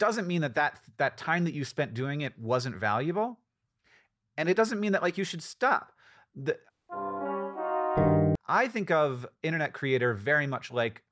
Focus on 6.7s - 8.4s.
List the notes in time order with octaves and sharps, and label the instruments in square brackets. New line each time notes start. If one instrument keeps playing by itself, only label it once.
[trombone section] G2 C3 F4
G3 C#4
D#4 F4 F#4
[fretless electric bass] G2 D#3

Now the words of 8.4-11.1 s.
i think of internet creator very much like